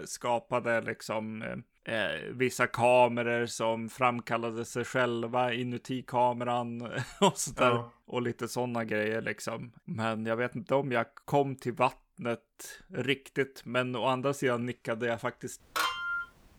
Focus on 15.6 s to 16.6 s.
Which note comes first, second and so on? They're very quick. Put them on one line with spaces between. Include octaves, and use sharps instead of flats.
E6 F6 C6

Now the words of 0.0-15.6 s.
skapade liksom eh, vissa kameror som framkallade sig själva inuti kameran och sådär. Ja. Och lite sådana grejer liksom. Men jag vet inte om jag kom till vattnet riktigt. Men å andra sidan nickade jag faktiskt